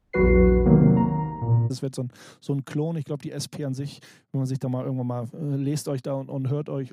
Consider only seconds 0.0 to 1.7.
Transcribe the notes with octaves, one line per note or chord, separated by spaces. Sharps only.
A#1 E2 F#3 F#4 B4 C7
C3 D#3 F#3 A#3
A#5
A#2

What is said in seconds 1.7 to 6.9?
Es wird so ein, so ein Klon. Ich glaube, die SP an sich, wenn man sich da mal irgendwann mal äh, lest euch da und, und hört euch